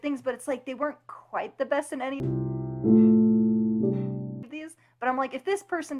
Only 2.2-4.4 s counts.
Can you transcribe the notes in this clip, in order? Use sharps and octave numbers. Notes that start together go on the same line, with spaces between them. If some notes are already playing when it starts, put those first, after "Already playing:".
Already playing: C2 C3 G3 F4
A2 A3 F4
C3 G3 D4 G4